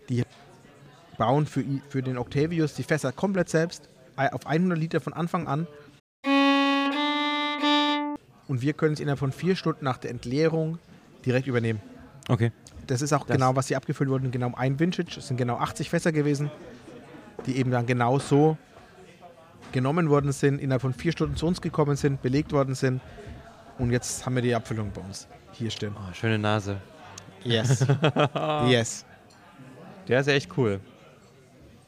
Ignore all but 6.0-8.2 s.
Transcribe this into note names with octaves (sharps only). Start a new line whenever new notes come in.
C#4
D4
D4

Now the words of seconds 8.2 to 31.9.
Und wir können es innerhalb von vier Stunden nach der Entleerung direkt übernehmen. Okay. Das ist auch Das- genau, was hier abgefüllt wurde, genau ein Vintage. Es sind genau 80 Fässer gewesen, die eben dann genau so genommen worden sind, innerhalb von vier Stunden zu uns gekommen sind, belegt worden sind. Und jetzt haben wir die Abfüllung bei uns hier stehen. Oh, schöne Nase. Yes. yes. Der ist echt cool.